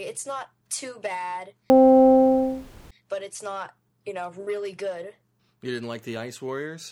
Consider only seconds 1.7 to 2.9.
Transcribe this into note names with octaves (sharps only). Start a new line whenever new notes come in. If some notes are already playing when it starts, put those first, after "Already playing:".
Already playing: C4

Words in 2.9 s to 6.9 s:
but it's not you know really good. You didn't like the Ice Warriors?